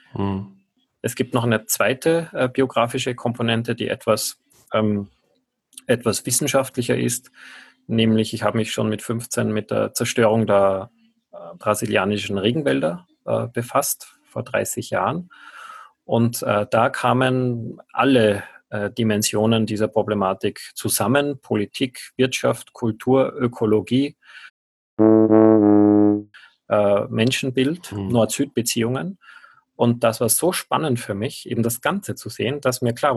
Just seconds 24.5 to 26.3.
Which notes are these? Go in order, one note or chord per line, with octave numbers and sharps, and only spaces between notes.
A2
A2
G#2